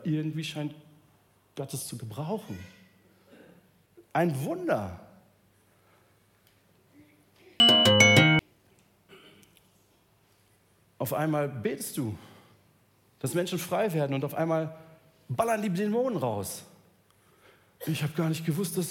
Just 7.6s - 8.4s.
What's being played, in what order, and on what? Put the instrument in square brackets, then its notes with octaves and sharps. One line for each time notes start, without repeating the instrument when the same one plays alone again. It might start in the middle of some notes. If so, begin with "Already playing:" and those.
Already playing: [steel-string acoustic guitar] A#3 [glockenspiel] F#7
[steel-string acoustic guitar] G#2
G#2
[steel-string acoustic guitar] A#3 [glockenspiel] C#7
[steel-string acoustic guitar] D#3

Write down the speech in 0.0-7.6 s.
irgendwie scheint Gott es zu gebrauchen. Ein Wunder.